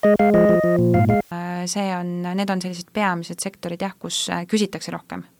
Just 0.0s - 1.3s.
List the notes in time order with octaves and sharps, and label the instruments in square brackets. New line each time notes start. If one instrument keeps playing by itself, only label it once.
[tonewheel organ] G#3 D#5
G#3 F5
F3 D#5
F3
F3
A#2
G#2 F5
G#3 F5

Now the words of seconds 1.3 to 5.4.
see on, need on sellised peamised sektorid jah, kus küsitakse rohkem.